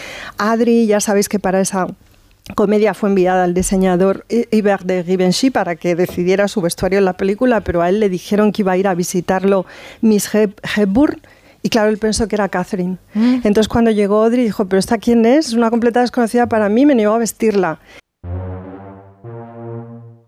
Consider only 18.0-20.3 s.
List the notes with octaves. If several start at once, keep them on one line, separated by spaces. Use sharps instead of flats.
F2
F#2
G2
A#2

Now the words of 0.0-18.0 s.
Adri, ya sabéis que para esa comedia fue enviada al diseñador Hubert de Givenchy para que decidiera su vestuario en la película, pero a él le dijeron que iba a ir a visitarlo Miss Hep- Hepburn. Y claro, él pensó que era Catherine. Entonces cuando llegó Audrey dijo, pero ¿esta quién es? Es una completa desconocida para mí, me negó a vestirla.